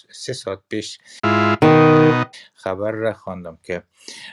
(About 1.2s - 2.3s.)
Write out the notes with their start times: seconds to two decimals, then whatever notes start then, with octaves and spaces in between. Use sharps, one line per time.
1.24 G#2 E4 F4
1.62 B2 D#3 D#4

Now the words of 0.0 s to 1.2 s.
سه ساعت پیش